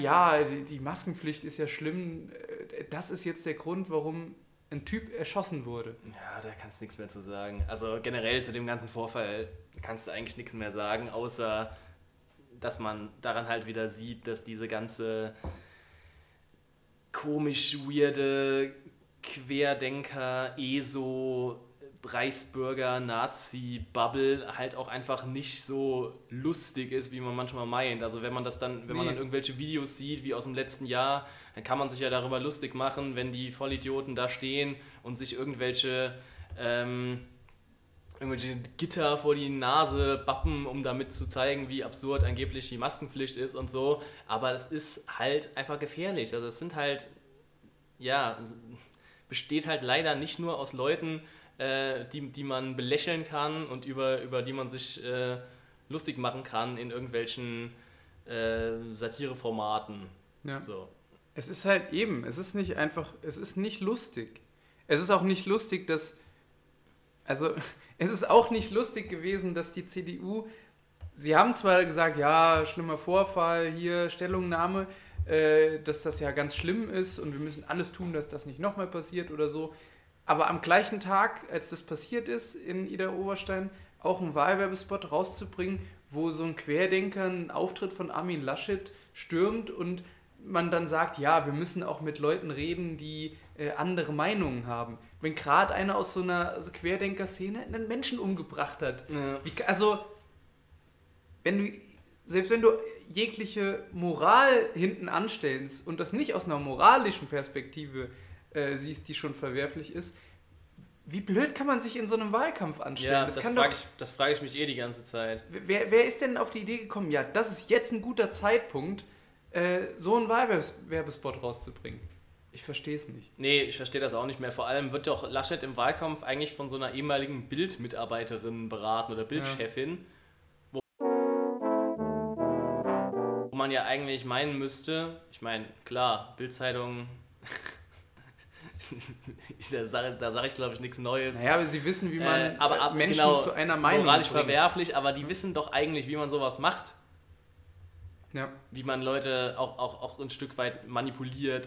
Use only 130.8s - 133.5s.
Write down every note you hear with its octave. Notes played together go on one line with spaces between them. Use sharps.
B3 C#4 F#4 A#4
A3 C4 E4
D#2 A3
D#2 B2 G#3 E4
G2 C3
B2 A#3 B3 D4 G4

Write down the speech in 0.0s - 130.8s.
ja, die, die Maskenpflicht ist ja schlimm, äh, das ist jetzt der Grund, warum ein Typ erschossen wurde. ja, da kannst du nichts mehr zu sagen. Also generell zu dem ganzen Vorfall kannst du eigentlich nichts mehr sagen, außer dass man daran halt wieder sieht, dass diese ganze komisch weirde Querdenker, ESO, Reichsbürger, Nazi-Bubble halt auch einfach nicht so lustig ist, wie man manchmal meint. Also wenn man das dann, wenn man Nee. dann irgendwelche Videos sieht, wie aus dem letzten Jahr, dann kann man sich ja darüber lustig machen, wenn die Vollidioten da stehen und sich irgendwelche ähm, irgendwelche Gitter vor die Nase bappen, um damit zu zeigen, wie absurd angeblich die Maskenpflicht ist und so. Aber es ist halt einfach gefährlich. Also es sind halt, ja, es besteht halt leider nicht nur aus Leuten, äh, die, die man belächeln kann und über, über die man sich äh, lustig machen kann in irgendwelchen äh, Satireformaten. Ja. So. Es ist halt eben, es ist nicht einfach, es ist nicht lustig. Es ist auch nicht lustig, dass, also es ist auch nicht lustig gewesen, dass die CDU, sie haben zwar gesagt, ja, schlimmer Vorfall, hier Stellungnahme, äh, dass das ja ganz schlimm ist und wir müssen alles tun, dass das nicht nochmal passiert oder so, aber am gleichen Tag, als das passiert ist in Ida Oberstein, auch einen Wahlwerbespot rauszubringen, wo so ein Querdenker einen Auftritt von Armin Laschet stürmt und man dann sagt, ja, wir müssen auch mit Leuten reden, die äh, andere Meinungen haben. Wenn gerade einer aus so einer so Querdenker-Szene einen Menschen umgebracht hat. Ja. Wie, also, wenn du, selbst wenn du jegliche Moral hinten anstellst und das nicht aus einer moralischen Perspektive äh, siehst, die schon verwerflich ist, wie blöd kann man sich in so einem Wahlkampf anstellen? Ja, das, kann frage ich, das frage ich mich eh die ganze Zeit. Wer, wer ist denn auf die Idee gekommen, ja, das ist jetzt ein guter Zeitpunkt, äh, so einen Wahlwerbespot rauszubringen? Ich verstehe es nicht. Nee, ich verstehe das auch nicht mehr. Vor allem wird doch Laschet im Wahlkampf eigentlich von so einer ehemaligen Bildmitarbeiterin beraten oder Bildchefin, wo